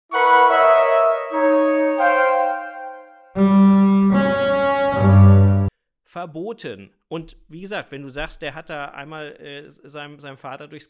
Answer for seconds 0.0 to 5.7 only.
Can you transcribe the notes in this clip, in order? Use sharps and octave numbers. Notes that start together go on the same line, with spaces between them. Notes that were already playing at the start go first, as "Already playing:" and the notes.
E4 A#4 B4 F#5 B5 C#6
A#4 C#5 D#5 E5
D#4 C#5
C5 F5 G5
G3
C#4
G2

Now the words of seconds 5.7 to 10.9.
verboten. Und wie gesagt, wenn du sagst, der hat da einmal äh, seinem, seinem Vater durchs